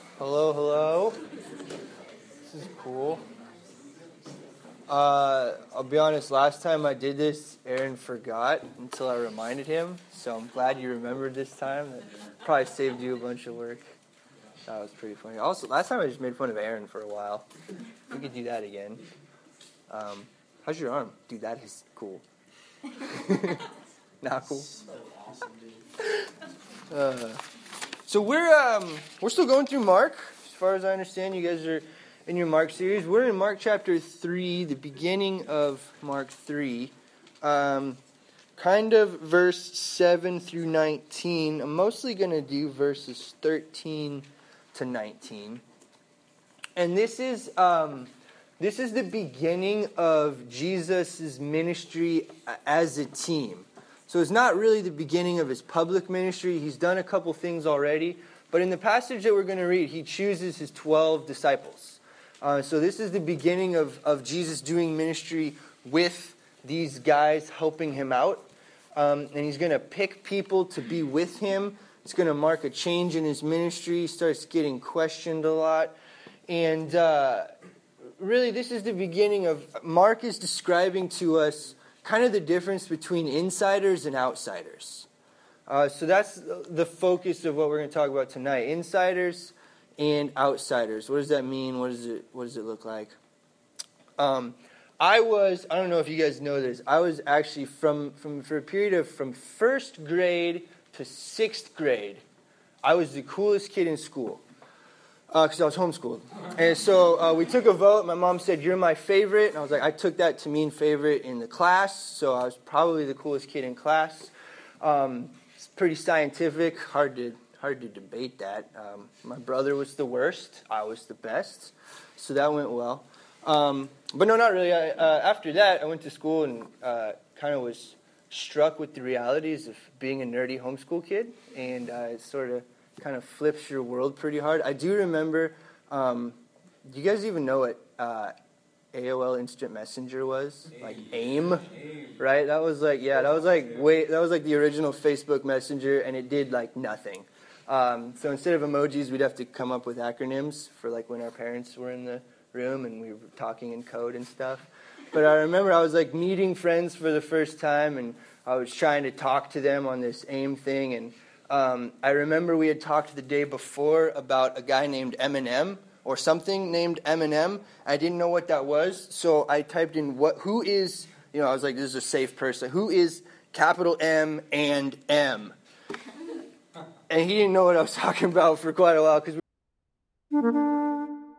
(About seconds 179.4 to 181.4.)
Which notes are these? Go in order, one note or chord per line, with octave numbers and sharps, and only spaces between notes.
D4
A#3
D4